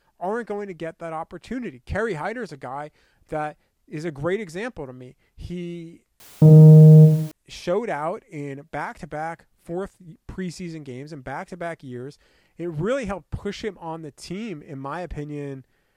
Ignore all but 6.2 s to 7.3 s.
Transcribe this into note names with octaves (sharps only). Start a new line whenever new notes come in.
D#3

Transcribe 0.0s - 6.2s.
aren't going to get that opportunity. Kerry Hyder is a guy that is a great example to me. He